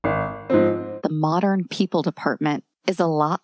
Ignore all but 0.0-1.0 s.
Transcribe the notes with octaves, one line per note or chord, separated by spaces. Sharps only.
G#1
G#2 F3 C4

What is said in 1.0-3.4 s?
the modern people department is a lot